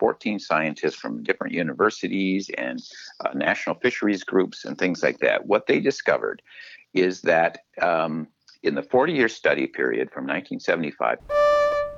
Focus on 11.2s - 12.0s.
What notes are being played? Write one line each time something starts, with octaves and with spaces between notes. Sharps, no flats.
D5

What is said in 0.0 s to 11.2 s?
14 scientists from different universities and uh, national fisheries groups and things like that. What they discovered is that um, in the 40 year study period from 1975